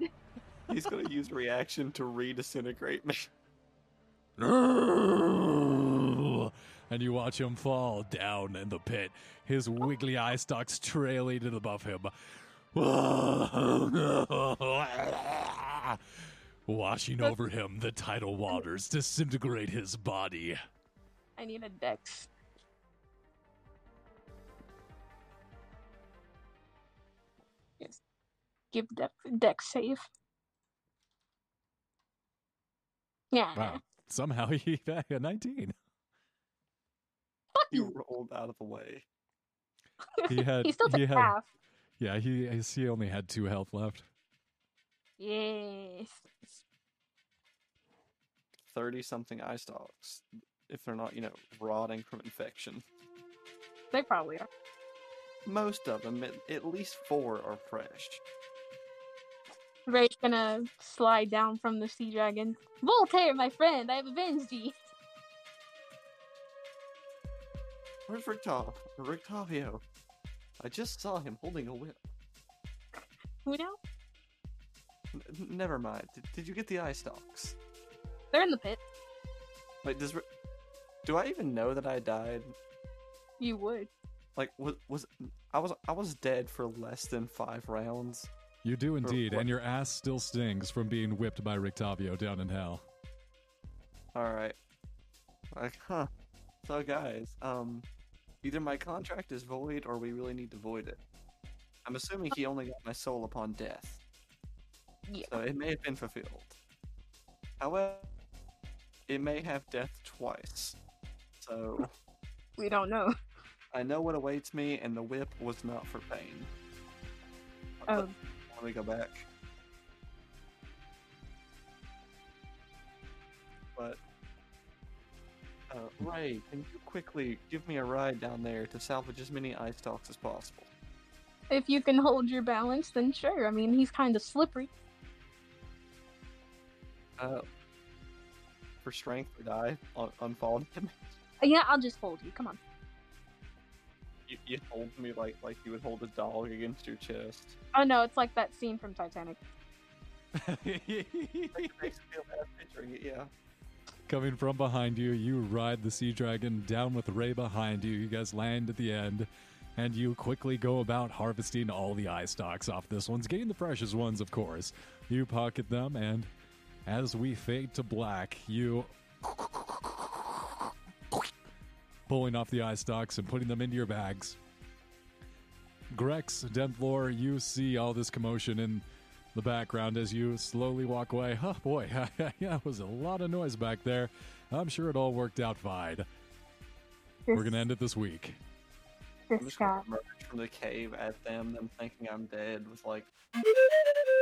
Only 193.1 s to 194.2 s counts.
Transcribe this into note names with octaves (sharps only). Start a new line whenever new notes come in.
A#3
A4
C5
D#5
D5
D5
C5